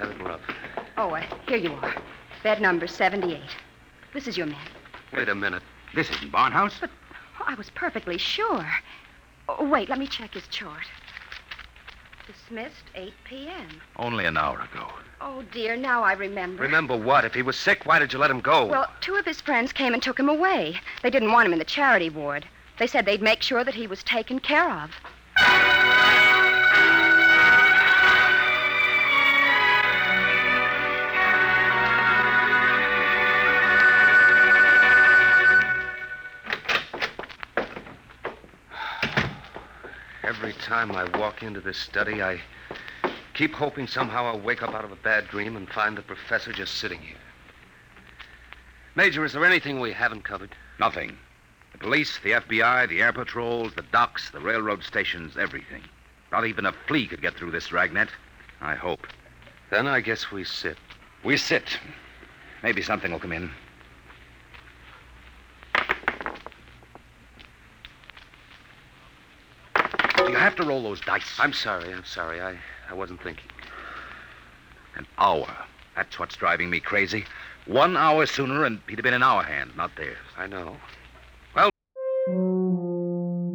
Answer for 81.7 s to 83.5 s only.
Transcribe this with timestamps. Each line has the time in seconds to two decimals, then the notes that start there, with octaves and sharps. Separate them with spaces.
81.95 C5
82.27 F#3
82.69 F3